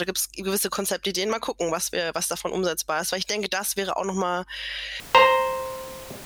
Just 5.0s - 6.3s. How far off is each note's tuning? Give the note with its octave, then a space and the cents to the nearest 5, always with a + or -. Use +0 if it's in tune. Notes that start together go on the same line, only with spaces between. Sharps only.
C5 +0 A#5 +0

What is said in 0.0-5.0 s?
gibt es gewisse Konzeptideen, mal gucken, was wir, was davon umsetzbar ist. Weil ich denke, das wäre auch nochmal